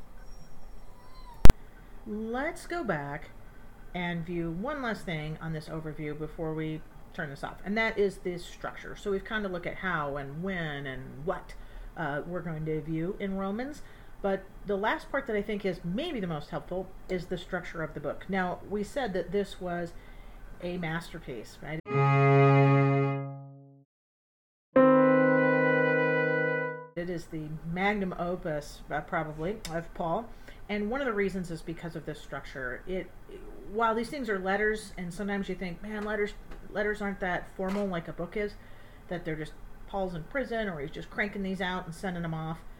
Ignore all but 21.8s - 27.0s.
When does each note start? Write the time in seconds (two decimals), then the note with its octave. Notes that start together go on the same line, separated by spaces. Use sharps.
21.91 C#3 G#4
24.76 D#3 C4 B4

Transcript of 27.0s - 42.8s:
It is the magnum opus, uh, probably, of Paul. And one of the reasons is because of this structure. It, while these things are letters, and sometimes you think, man, letters, letters aren't that formal like a book is, that they're just Paul's in prison or he's just cranking these out and sending them off.